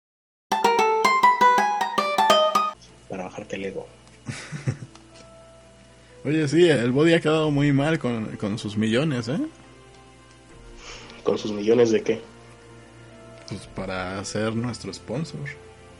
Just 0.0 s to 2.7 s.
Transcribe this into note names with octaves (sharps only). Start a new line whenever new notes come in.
A5
A#4
A4
C6
B5
B4
G#5
A#5
D5
A5
D#5
D#6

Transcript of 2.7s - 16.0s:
para bajarte el ego. Oye, sí, el body ha quedado muy mal con, con sus millones, ¿eh? ¿Con sus millones de qué? Pues para ser nuestro sponsor.